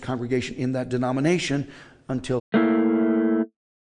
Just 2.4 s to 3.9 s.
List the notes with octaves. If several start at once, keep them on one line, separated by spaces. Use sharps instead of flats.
A3 A#3 E4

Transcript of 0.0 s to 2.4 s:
congregation in that denomination until